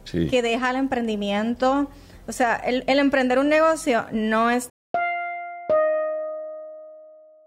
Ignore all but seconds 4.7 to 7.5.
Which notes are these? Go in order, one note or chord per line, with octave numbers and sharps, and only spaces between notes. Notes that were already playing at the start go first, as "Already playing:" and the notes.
F5
D#5